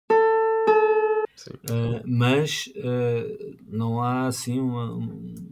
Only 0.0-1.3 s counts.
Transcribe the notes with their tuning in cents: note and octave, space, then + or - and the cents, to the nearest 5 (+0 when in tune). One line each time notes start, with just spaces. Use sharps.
A4 +20
A4 -40